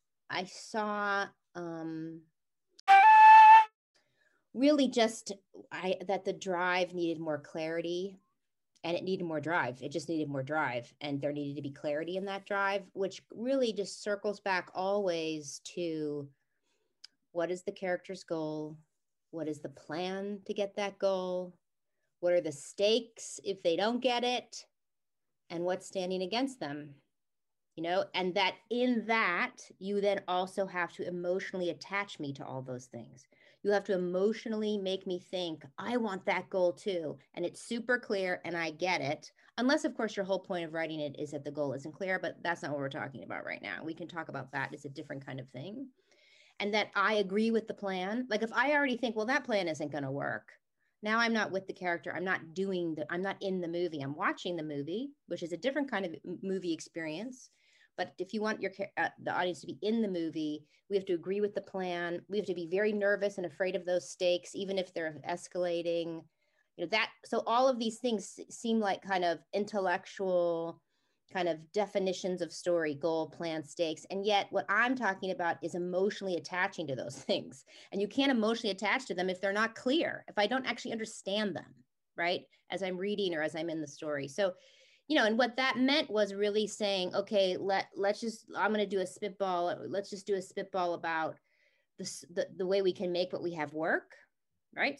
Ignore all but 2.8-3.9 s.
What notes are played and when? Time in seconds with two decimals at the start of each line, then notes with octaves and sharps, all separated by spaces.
2.88 G5
3.03 A5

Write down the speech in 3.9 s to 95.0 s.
really just I that the drive needed more clarity and it needed more drive. It just needed more drive, and there needed to be clarity in that drive, which really just circles back always to what is the character's goal? What is the plan to get that goal? what are the stakes if they don't get it and what's standing against them you know and that in that you then also have to emotionally attach me to all those things. You have to emotionally make me think i want that goal too and it's super clear and i get it unless of course your whole point of writing it is that the goal isn't clear but that's not what we're talking about right now. We can talk about that it's a different kind of thing and that i agree with the plan. Like if i already think well that plan isn't going to work now i'm not with the character i'm not doing the i'm not in the movie i'm watching the movie which is a different kind of movie experience but if you want your uh, the audience to be in the movie, we have to agree with the plan. We have to be very nervous and afraid of those stakes, even if they're escalating. You know that. So all of these things seem like kind of intellectual kind of definitions of story, goal, plan, stakes. And yet, what I'm talking about is emotionally attaching to those things. And you can't emotionally attach to them if they're not clear, if I don't actually understand them, right? As I'm reading or as I'm in the story. So you know and what that meant was really saying okay let let's just i'm going to do a spitball let's just do a spitball about the, the, the way we can make what we have work right?